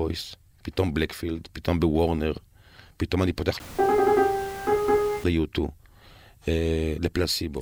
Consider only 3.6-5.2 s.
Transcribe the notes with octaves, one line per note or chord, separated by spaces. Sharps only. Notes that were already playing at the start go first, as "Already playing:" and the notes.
G4
G#4
G4
G#4
G4
G#4
G#4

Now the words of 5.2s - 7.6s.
ל-U2, אה, לפלסיבו.